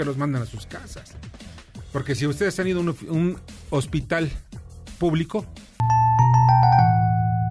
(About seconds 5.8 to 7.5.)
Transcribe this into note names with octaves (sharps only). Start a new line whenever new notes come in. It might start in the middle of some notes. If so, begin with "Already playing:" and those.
Already playing: A#2 A5
A5
B2 A#5
A5
G5
F#5
G5
A2 E3 F#5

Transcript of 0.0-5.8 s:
los mandan a sus casas. Porque si ustedes han ido a un, hospital público,